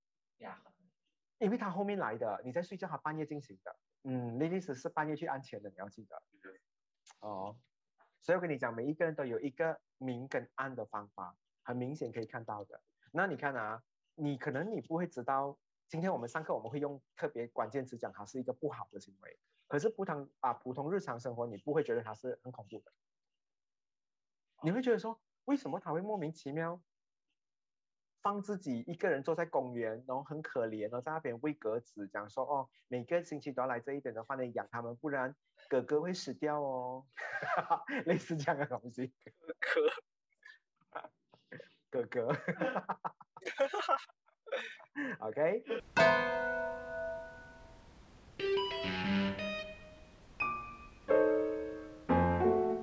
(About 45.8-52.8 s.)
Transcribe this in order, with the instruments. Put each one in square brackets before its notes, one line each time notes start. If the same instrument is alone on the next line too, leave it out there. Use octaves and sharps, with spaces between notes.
[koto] B3 C5 [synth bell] E5 A#5 F#6
[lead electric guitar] G4
B5
E5
F#2
G2
D#5
[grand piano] D6 D#7
D#4 A4 C5 C#5
F2 C4 G#5
A3 F#4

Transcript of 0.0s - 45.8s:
呀，因为他后面来的，你在睡觉，他半夜进行的。嗯，莉莉丝是半夜去安全的，你要记得。哦，所以我跟你讲，每一个人都有一个明跟暗的方法，很明显可以看到的。那你看啊，你可能你不会知道，今天我们上课我们会用特别关键词讲它是一个不好的行为，可是普通啊普通日常生活你不会觉得它是很恐怖的，你会觉得说为什么他会莫名其妙放自己一个人坐在公园，然后很可怜，然后在那边喂鸽子，讲说哦，每个星期都要来这一边的话呢，养它们，不然哥哥会死掉哦，类似这样的东西。OK，